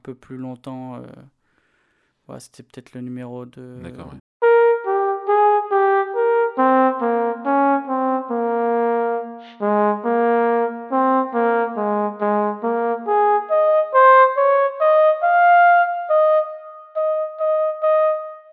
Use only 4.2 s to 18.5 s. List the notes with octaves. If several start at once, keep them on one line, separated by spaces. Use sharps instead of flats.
A#4
G4
G#4
G4
A#4
C4
A#3
C#4
C4
A#3
G#3
A#3
C4
A#3
G#3
G#3
A#3
G#4
D#5
C5
C#5
D#5
F5
D#5
D#5
D#5
D#5